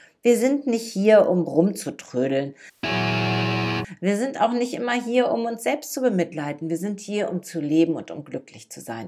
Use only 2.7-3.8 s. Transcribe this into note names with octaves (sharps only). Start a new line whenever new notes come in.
A#2 F#3 E4 G#4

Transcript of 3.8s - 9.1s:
Wir sind auch nicht immer hier, um uns selbst zu bemitleiden. Wir sind hier, um zu leben und um glücklich zu sein.